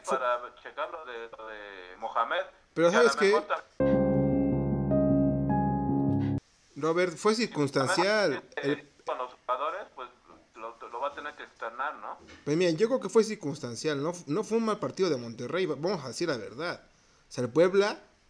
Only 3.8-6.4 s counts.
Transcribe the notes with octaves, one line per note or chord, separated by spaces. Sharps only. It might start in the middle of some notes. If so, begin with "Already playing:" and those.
Already playing: C#2 C5
G3
C#3
C#2
C#2
G3
C#3 D#5
C#2
C#2
G3 G#5
C#3
C#2
G#2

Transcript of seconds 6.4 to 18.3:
Robert, fue circunstancial. El, con los jugadores, pues lo, va a tener que externar, ¿no? Pues mira, yo creo que fue circunstancial, no, no fue un mal partido de Monterrey, vamos a decir la verdad. O sea, el Puebla